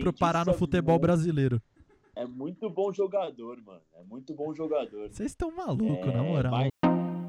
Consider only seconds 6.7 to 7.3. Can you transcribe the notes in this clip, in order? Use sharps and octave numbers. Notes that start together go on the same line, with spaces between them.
F3 C4 D#4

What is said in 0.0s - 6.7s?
pro parar no disso, futebol é brasileiro. é muito bom jogador, mano. É muito bom jogador. Vocês estão malucos, É, na moral, mas,